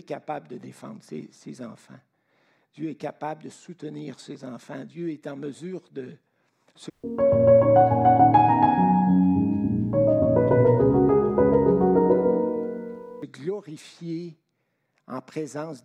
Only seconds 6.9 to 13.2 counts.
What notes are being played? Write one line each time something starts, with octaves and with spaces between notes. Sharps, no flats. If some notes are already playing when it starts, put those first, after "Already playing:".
A#3
C#5
A#2 C#5
C#5
D#4 C#5
F#5
A#2 G#5
F#5
D#3 F#5
G#5
B3 A#5
G#5
F#3
F#2
G#2
A#1
D#3 C#5
D#5
A#1 C#5
B4
B2 B4
A#4
C#2 G#4
F#4
G#3 G#4
C#2 B4
A#4
F#3 G#4
F#4
D#4 A#4
B4
A#3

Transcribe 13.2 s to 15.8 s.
glorifier en présence